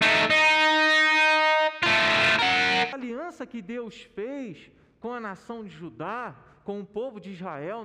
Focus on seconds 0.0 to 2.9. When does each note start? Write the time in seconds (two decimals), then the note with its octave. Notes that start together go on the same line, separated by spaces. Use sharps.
0.02 A3 D#4
0.30 D#4
1.83 A3 F4
2.39 A#4 F#5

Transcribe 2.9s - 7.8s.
aliança que Deus fez com a nação de Judá, com o povo de Israel